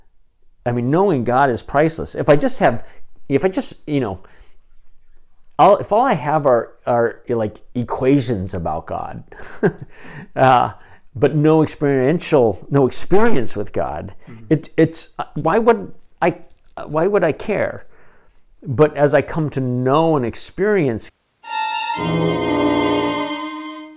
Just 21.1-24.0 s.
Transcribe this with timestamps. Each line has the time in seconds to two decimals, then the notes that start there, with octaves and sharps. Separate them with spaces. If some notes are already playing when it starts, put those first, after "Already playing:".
21.47 A5 A#5 F6
21.98 A#1 E2 E3 D#4 C6
22.45 D4